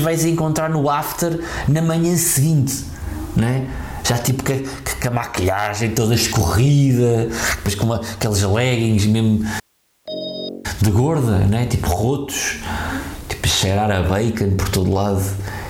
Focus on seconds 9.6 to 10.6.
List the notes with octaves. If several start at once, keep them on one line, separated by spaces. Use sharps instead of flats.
F#1 D#5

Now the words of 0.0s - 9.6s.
vais encontrar no after na manhã seguinte, né? Já tipo que, que, a maquilhagem toda escorrida, depois com uma, aqueles leggings mesmo